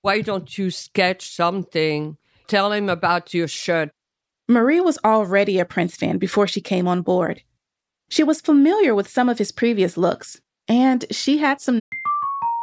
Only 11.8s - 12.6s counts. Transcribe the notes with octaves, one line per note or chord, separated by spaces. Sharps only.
C7
D6
C#6
A#5